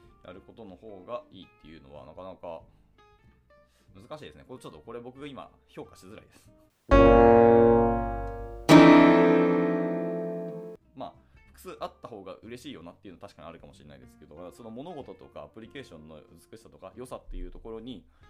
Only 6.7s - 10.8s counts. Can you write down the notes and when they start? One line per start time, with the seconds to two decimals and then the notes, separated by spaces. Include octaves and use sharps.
6.91 G1 A#2 C#4
8.69 E3 F3 A3 C4 D4 D#4